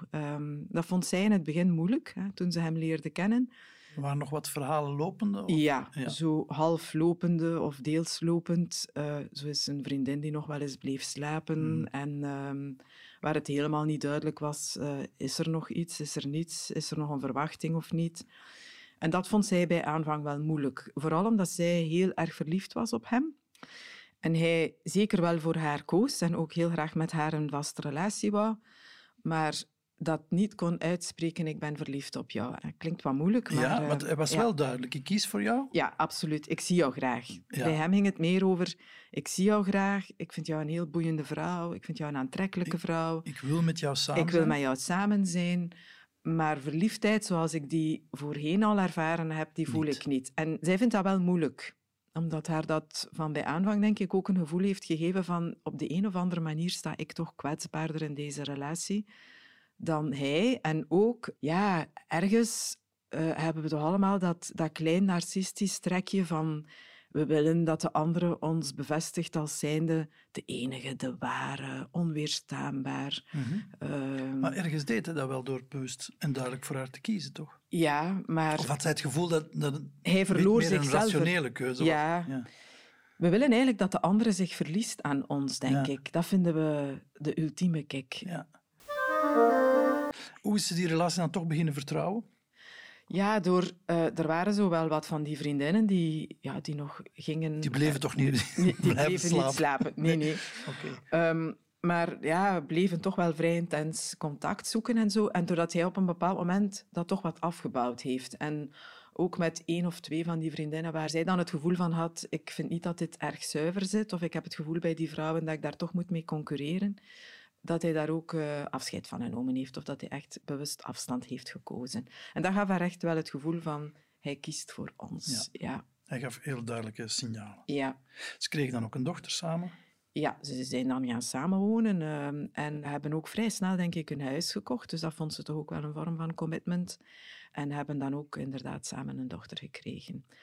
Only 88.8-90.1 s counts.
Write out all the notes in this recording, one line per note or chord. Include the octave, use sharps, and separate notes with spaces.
D5
C5
D#4
D4
A#3
C4
D4
C4
D4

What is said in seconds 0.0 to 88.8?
Ehm, dat vond zij in het begin moeilijk, hè, toen ze hem leerde kennen. Er waren nog wat verhalen lopende? of- Ja, ja. zo half lopende of deels lopend. eh, zo is een vriendin die nog wel eens bleef slapen. Hmm. En ehm, waar het helemaal niet duidelijk was, eh, is er nog iets, is er niets, is er nog een verwachting of niet. En dat vond zij bij aanvang wel moeilijk. Vooral omdat zij heel erg verliefd was op hem. En hij zeker wel voor haar koos en ook heel graag met haar een vaste relatie wou. Maar dat niet kon uitspreken, ik ben verliefd op jou. Dat klinkt wat moeilijk, maar... ja, eh, want hij was ja. wel duidelijk. Ik kies voor jou. Ja, absoluut. Ik zie jou graag. Ja. Bij hem ging het meer over, ik zie jou graag, ik vind jou een heel boeiende vrouw, ik vind jou een aantrekkelijke vrouw, Ik wil met jou samen ik wil zijn. met jou samen zijn. Maar verliefdheid, zoals ik die voorheen al ervaren heb, die voel Niet. ik niet. En zij vindt dat wel moeilijk omdat haar dat van bij aanvang, denk ik, ook een gevoel heeft gegeven van op de een of andere manier sta ik toch kwetsbaarder in deze relatie dan hij. En ook, ja, ergens eh, hebben we toch allemaal dat, dat klein narcistisch trekje van we willen dat de andere ons bevestigt als zijnde de enige, de ware, onweerstaanbaar. Ehm, Maar ergens deed hij dat wel door bewust en duidelijk voor haar te kiezen, toch? ja, Of maar... had zij het gevoel dat, Hij verloor meer een zichzelf rationele keuze was? Ja. We willen eigenlijk dat de andere zich verliest aan ons, denk Ja. ik. Dat vinden we de ultieme kick. Ja.